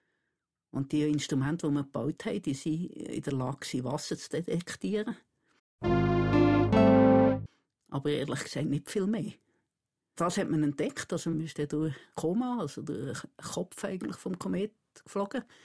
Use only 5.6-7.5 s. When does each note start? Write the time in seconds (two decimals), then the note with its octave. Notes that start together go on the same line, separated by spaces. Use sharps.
5.84 G#1 F4
6.33 D4
6.73 G3 A3 C4 E5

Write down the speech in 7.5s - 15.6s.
Aber ehrlich gesagt nicht viel mehr. Das hat man entdeckt, also man ist durch Koma, also durch den Kopf eigentlich vom Komet geflogen.